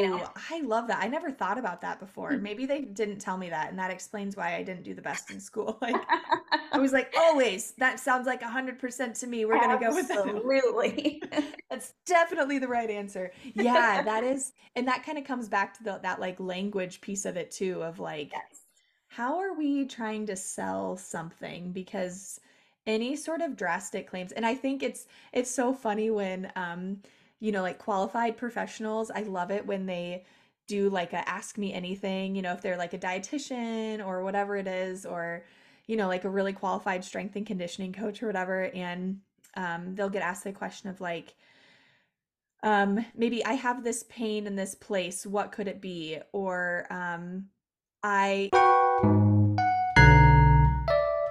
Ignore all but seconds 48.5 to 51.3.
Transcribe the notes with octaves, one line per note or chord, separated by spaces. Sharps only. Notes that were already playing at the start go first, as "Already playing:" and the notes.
F#4 B4 G5 C#6
G#2
F#5
B1 D3 A#5 F#6 G#6 C7
D5 E5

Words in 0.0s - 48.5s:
you know? I love that. I never thought about that before. Hmm. Maybe they didn't tell me that, and that explains why I didn't do the best in school. Like I was like, always. That sounds like hundred percent to me. We're gonna go with that. Absolutely. That's definitely the right answer. Yeah, that is, and that kind of comes back to the, that like language piece of it too. Of like, yes. how are we trying to sell something? Because any sort of drastic claims and i think it's it's so funny when um you know like qualified professionals i love it when they do like a ask me anything you know if they're like a dietitian or whatever it is or you know like a really qualified strength and conditioning coach or whatever and um, they'll get asked the question of like um, maybe i have this pain in this place what could it be? Or um, i